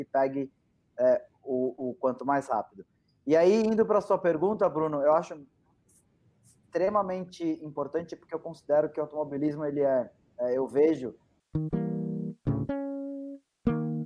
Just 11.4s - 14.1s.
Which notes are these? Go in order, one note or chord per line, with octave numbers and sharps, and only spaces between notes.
D#3
E3 G3 A#3
D2 A2 C#3
C#4
D#3 A#3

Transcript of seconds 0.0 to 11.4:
pegue é, o, o quanto mais rápido. E aí, indo para a sua pergunta, Bruno, eu acho extremamente importante porque eu considero que o automobilismo ele é, é eu vejo